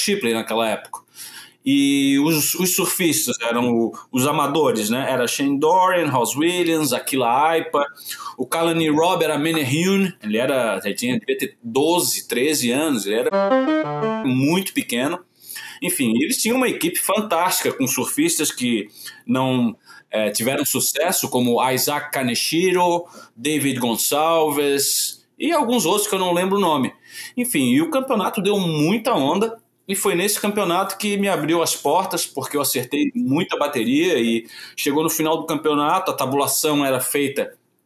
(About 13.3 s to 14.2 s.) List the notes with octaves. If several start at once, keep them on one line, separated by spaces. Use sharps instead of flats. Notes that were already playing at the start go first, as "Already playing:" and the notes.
G3
C4
D#4
D3
A3